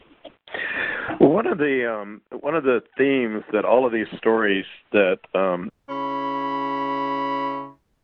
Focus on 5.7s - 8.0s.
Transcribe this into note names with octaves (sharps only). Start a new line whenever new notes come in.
C#3 C#4 E4 B5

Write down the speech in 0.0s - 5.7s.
One of the um, one of the themes that all of these stories that, um,